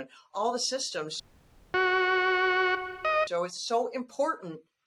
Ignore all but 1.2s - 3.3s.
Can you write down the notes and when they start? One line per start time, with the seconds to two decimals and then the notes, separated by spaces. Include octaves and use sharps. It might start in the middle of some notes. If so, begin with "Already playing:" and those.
1.74 F#4
3.05 D#5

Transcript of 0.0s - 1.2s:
and all the systems.